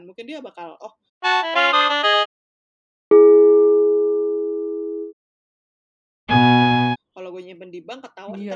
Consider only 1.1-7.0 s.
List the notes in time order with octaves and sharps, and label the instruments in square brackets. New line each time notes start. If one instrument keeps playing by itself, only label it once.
[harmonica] F#4 A5
E4
C#4 F4 F5
D4 C5 D#6
D4
G#4 D#5
[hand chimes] E4 G#4
[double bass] B2 [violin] G#5